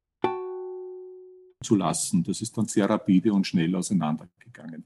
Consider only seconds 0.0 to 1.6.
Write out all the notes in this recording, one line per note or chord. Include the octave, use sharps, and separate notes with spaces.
F#4 G5 A5